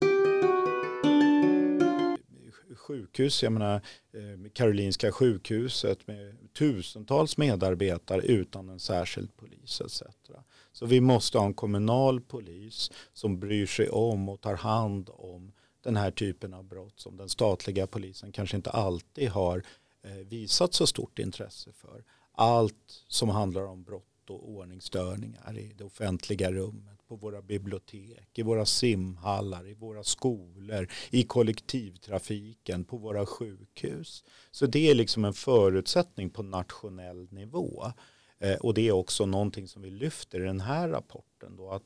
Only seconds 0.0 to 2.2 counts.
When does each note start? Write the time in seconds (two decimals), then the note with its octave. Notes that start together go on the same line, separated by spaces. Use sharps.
0.02 G4
0.25 D#5
0.42 F#4
0.66 B4
0.83 A4
1.04 D4
1.21 A5
1.42 F#3
1.80 F4
1.99 C6